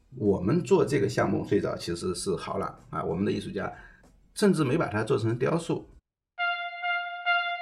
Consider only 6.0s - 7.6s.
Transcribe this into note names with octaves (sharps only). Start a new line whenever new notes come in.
F5
F5
F5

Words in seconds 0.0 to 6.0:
我们做这个项目最早其实是好了啊，我们的艺术家甚至没把它做成雕塑，